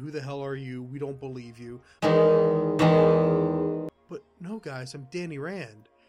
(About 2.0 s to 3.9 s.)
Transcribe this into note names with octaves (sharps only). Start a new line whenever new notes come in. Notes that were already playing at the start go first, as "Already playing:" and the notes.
E2 D#3 G#3
E2 D#3 G#3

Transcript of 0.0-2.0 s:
Who the hell are you? We don't believe you.